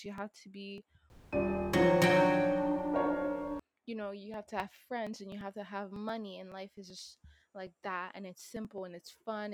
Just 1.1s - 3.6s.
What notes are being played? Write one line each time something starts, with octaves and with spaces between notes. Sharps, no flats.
D#1 D5 D#7
D#3 F3 F#3 D#4 C5
F#3 D4 G5
A#4 C5 C#5